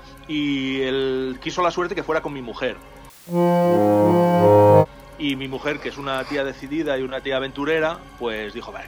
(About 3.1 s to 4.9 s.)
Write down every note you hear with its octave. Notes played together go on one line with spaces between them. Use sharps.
F3
G#2
F3
G#2
D#3